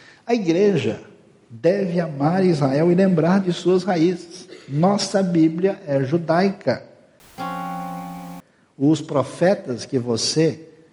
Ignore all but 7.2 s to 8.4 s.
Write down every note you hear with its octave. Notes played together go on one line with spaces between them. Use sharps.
F3 C4 C#4 F#4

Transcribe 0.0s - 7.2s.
A igreja deve amar Israel e lembrar de suas raízes. Nossa Bíblia é judaica.